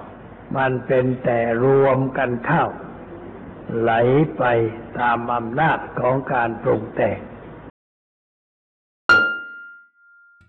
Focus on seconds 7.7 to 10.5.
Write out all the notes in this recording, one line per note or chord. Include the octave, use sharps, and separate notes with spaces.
F6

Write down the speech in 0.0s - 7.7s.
มันเป็นแต่รวมกันเข้าไหลไปตามอำนาจของการปรุงแต่ง